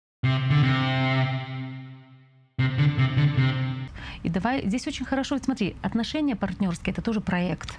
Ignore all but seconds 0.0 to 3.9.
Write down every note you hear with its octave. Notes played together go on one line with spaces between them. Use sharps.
C3
D3
C3
C3
D3
C3
D3
C3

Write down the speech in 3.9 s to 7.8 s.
И давай, здесь очень хорошо, смотри, отношения партнерские это тоже проект.